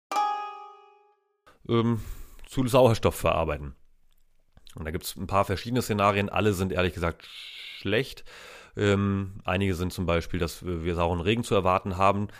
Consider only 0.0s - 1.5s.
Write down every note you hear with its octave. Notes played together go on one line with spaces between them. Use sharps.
G4 G#4